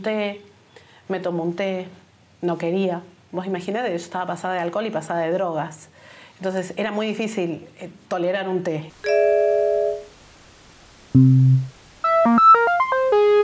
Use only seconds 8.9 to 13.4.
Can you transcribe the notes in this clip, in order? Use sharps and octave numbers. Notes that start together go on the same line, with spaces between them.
G#4 D5 E5
C3
E5
A#3
E6
A#4
F5
C6
C5
G#4